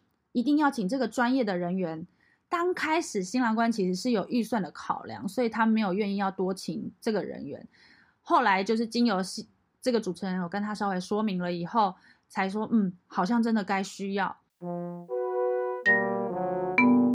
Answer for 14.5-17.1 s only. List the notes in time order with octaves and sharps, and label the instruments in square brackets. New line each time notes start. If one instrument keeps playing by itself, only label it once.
[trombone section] F3
F#4 B4
[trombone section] B2 G3 A#3 [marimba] A#6
[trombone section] D2 F3 F#3
[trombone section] A#2 D3 G3 [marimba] B3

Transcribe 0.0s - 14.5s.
一定要请这个专业的人员。刚开始新郎官其实是有预算的考量，所以他没有愿意要多请这个人员。后来就是经由这个主持人有跟他稍微说明了以后，才说嗯，好像真的该需要。